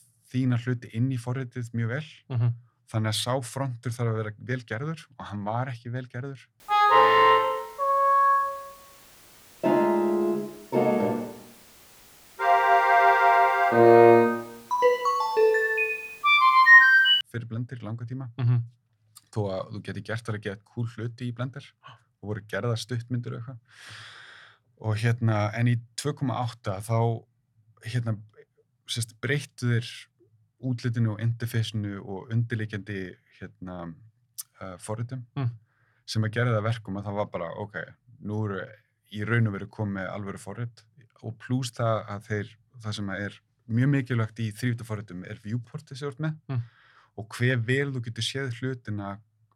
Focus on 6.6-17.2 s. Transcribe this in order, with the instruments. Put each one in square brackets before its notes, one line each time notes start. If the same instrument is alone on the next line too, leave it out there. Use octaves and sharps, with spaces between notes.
[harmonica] G#5 D#6
A4 C5 A#5
[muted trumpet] C#5
[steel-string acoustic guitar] D2 G#3 D#4 F4 G#4 E5
G#3 A#3 D#4 F#4 A4 A#4
G2 A#2
[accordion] G4 C5 F5 [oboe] A#4
[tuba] A#2 [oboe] D#4
[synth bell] B5
B4
C#6
A5
A4
A6
D#7
[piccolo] D6
C6
C6
A#6
G6
F#7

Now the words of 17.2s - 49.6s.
fyrir blendir í langa tíma Mm -hmm. þó að þú geti gert það að geta cool hluti í blender og voru gerða stuttmyndir og eitthvað og hérna en í 2.8 þá hérna sérst, breyttu þér útlitinu og interfacenu og undirleikjandi hérna uh, forritum Mm. sem að gera það að verkum að það var bara ok, nú eru í raun og veru komið alvöru forrit og pluss það að þeir það sem er mjög mikilvægt í þrjúta forritum er viewportið sem þú ert með Mm. Og hver vel þú getur séð hlutina